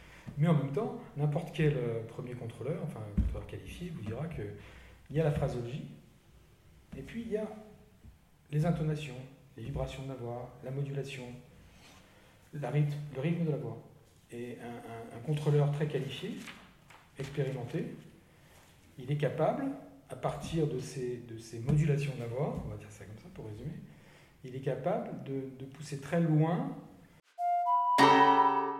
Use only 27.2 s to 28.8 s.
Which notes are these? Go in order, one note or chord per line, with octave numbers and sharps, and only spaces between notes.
F5
B5
C#3 G4 A4 F#5 G5 A#5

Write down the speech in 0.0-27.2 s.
Mais en même temps, n'importe quel euh, premier contrôleur, enfin un contrôleur qualifié, vous dira qu'il y a la phraséologie, et puis il y a les intonations, les vibrations de la voix, la modulation, la rythme, le rythme de la voix. Et un, contrôleur très qualifié, expérimenté, il est capable, à partir de ces, de ces modulations de la voix, on va dire ça comme ça pour résumer, il est capable de, pousser très loin